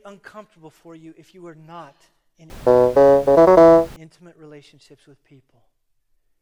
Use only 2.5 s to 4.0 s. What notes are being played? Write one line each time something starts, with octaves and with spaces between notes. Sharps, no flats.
B2
C#3
C#3
E3
F#3
E3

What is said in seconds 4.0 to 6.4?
intimate relationships with people.